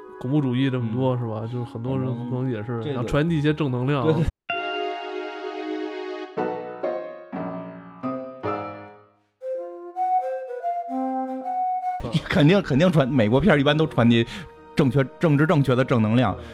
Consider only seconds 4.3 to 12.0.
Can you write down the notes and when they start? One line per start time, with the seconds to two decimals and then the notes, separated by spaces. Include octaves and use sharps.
4.50 D#4 F#4 G#4 F5
6.37 B1 D#4 F#4 A4 B4 F#5
6.83 F4 C5 C#5 D#5
7.33 A#1 F#2
8.03 C3 C4 D#6
8.43 G#2 G#4 D5 F5 E6
9.41 C5
9.57 F4
9.95 F#5
10.21 C5
10.47 B4
10.62 F5
10.88 C4
11.27 C4
11.43 F#5
11.81 F#5